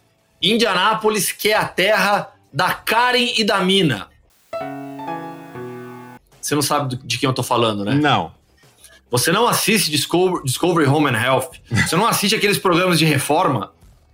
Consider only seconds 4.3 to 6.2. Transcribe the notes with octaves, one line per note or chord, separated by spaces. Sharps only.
E5
C#3 F#5
A5
E3 G#5
B2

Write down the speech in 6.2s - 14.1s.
Você não sabe de quem eu tô falando, né? Não. Você não assiste Discovery, Discovery Home and Health? Você não assiste aqueles programas de reforma?